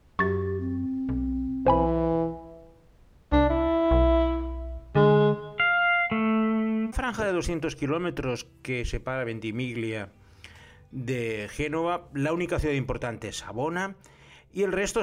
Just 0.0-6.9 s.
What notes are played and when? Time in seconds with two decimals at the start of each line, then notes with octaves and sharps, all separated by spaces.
0.19 F#2 G4 C#6 A6
0.60 C4
1.09 B1
1.66 B1 E3 C5 G#5 B5
3.32 C2 D4
3.49 E4
3.91 B1
4.95 D3 G#3
5.60 F5
6.11 A3